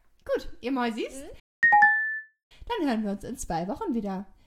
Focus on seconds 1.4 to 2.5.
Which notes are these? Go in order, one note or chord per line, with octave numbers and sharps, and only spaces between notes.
A#6
G#5
A6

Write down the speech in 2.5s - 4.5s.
dann hören wir uns in zwei Wochen wieder.